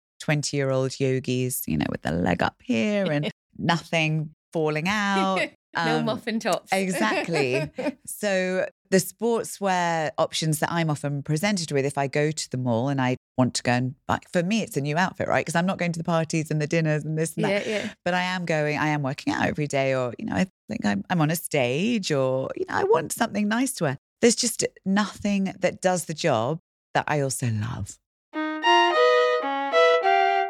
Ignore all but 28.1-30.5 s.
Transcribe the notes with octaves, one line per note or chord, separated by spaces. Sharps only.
D#4
F4 A#5
B4 D#5
C#4
B4 E5
G4 F5